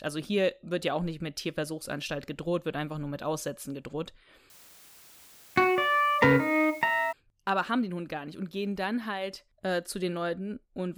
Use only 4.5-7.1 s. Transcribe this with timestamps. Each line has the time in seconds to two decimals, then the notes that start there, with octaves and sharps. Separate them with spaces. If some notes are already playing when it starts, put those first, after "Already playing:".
5.57 F#4
5.78 D5
6.22 C#3 A#4 B4 A#5
6.40 D#4
6.83 E5 A#5